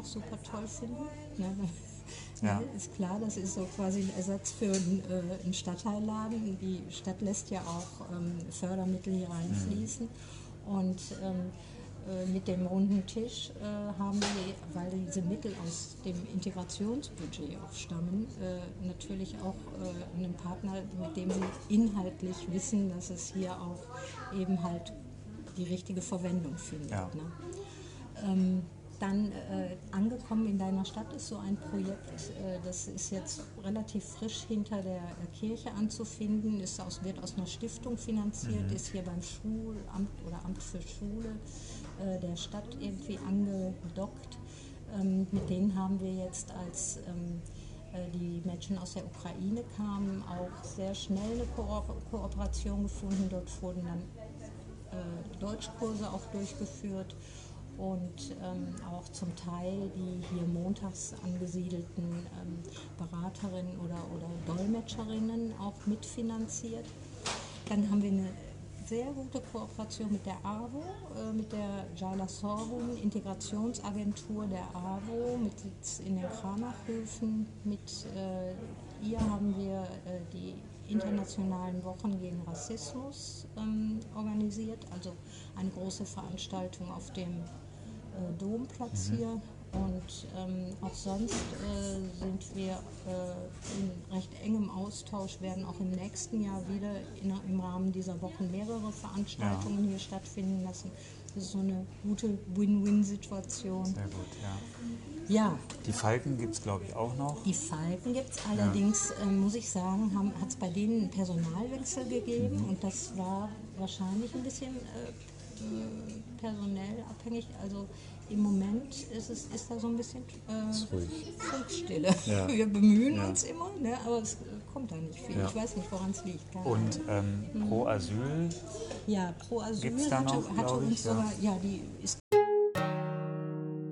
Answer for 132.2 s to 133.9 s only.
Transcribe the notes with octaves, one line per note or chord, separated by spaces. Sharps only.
G#4
D#3 F#3